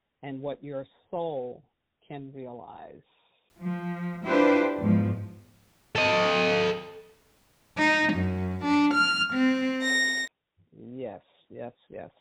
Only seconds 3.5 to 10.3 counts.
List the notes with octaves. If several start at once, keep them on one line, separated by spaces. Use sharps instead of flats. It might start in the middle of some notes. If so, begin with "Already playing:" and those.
F3
D4 E4 F4 G4 B4 C5
E2 G#2 F3
A4 D#5
D#4
F#2
D4
F6
C4
A#6